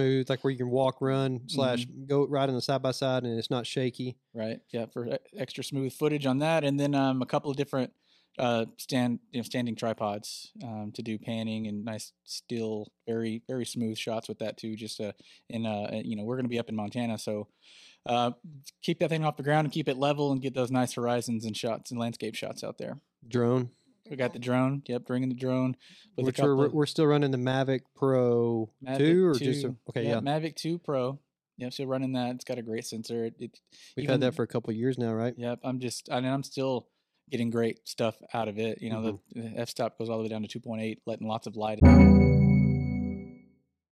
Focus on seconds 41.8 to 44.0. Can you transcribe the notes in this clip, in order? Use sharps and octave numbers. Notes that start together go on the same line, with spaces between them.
E2 C#3 G3 B3 C#7